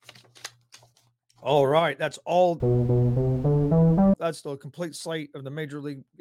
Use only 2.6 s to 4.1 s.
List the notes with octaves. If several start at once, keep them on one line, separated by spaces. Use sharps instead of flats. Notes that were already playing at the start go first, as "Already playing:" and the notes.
B2
B2
C3
D3
E3
G3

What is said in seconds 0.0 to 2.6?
All right, that's all.